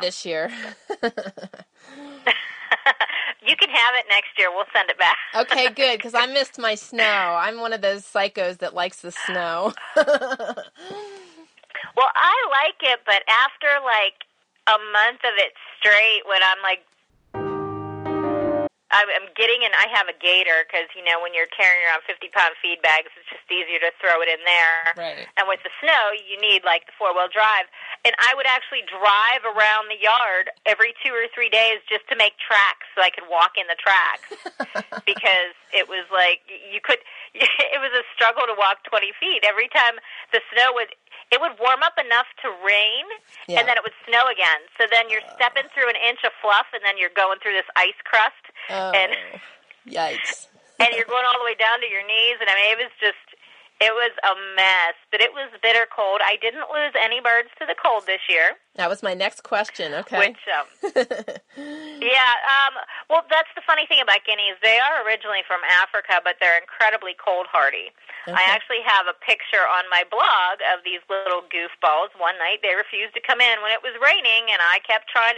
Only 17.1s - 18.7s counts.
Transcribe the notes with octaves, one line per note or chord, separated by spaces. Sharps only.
G#2 D#3 D#4 G4
D#4 G4
D4 F4
D4 F4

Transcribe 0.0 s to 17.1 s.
this year. you can have it next year. We'll send it back. okay, good because I missed my snow. I'm one of those psychos that likes the snow. Well, I like it, but after like a month of it straight, when I'm like,